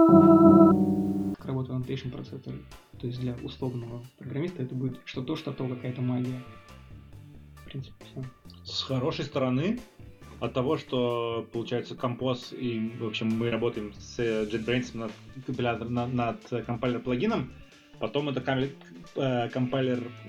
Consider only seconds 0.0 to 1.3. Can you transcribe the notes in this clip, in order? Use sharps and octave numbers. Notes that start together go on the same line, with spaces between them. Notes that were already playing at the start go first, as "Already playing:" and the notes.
Already playing: E4
G2 D#3 F#3
G2 D#3 F#3